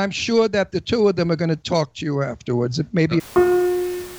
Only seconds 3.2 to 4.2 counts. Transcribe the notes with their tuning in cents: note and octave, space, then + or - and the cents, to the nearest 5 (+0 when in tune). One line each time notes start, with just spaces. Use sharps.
F4 +45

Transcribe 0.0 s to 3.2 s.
I'm sure that the two of them are going to talk to you afterwards, maybe